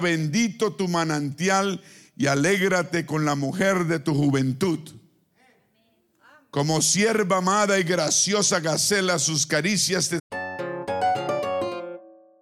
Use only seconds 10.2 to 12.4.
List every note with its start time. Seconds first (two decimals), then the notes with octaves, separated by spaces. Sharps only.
10.32 F#2 A5
10.59 C#3 F3
10.88 F#2 G#5
11.01 F#5
11.15 C#3 F3 F5
11.29 D5
11.43 F#2 C#5
11.61 F4
11.72 F3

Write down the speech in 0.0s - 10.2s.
bendito tu manantial y alégrate con la mujer de tu juventud como sierva amada y graciosa gacela, sus caricias te